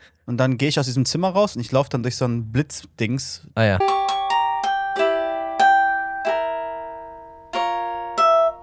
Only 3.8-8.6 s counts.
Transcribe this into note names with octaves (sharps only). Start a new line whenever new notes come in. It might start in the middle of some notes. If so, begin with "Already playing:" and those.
Already playing: G4 C#5
C#6
C#6
A#5
G5
E4 G4 D5
G5
E4 G4 A#4
F4 A#4 C#5
E5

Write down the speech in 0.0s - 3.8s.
und dann gehe ich aus diesem Zimmer raus und ich laufe dann durch so ein Blitzdings Ah ja.